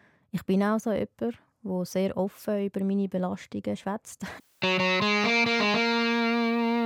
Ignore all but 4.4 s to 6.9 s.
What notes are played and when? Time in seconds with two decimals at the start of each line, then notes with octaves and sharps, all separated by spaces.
4.63 F#3
4.80 F#3
5.02 G#3
5.24 A#3
5.46 A#3
5.60 G#3
5.74 A#3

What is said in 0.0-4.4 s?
Ich bin auch so jemand, der sehr offen über meine Belastungen schwätzt,